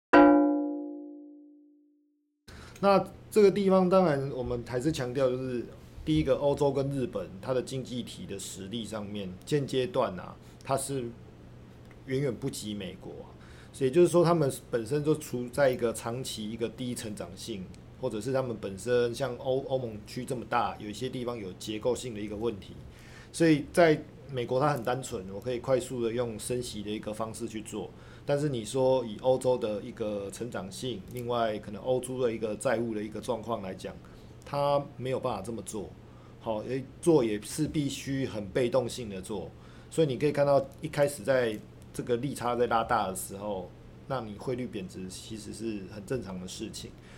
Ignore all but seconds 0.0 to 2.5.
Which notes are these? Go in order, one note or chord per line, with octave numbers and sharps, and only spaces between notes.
D4 F4 B4 C#5 F5 G#5